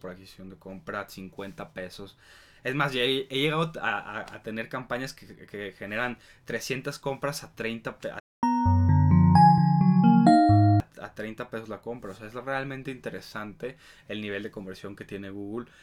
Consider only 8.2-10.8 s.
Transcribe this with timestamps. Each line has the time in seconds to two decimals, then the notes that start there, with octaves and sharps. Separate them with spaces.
8.43 B3 A#5
8.66 F#2
8.89 D3
9.11 F3
9.35 D3 G#5
9.58 D3
9.81 F#3
10.04 A#3
10.27 D#4 F5
10.49 G#2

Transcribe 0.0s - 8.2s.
por adquisición de compra, 50 pesos. Es más, ya he, llegado a, tener campañas que, generan 300 compras a 30,